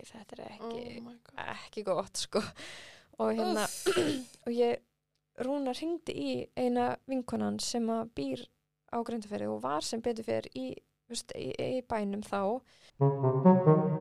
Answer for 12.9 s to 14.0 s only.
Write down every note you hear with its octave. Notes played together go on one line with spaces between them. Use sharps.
C#3
C3
F#3
D#3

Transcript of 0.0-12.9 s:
þetta er ekki, Oh ekki gott sko. Og hérna og ég, Rúna ringdi í eina vinkonan sem að býr á gröndaferi og var sem betur fyrir í, veist, í, í bænum þá.